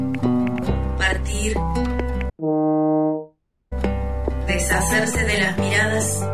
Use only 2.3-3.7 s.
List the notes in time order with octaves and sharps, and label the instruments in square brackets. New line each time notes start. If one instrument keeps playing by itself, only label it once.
[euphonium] D#3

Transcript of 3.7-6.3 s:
Deshacerse de las miradas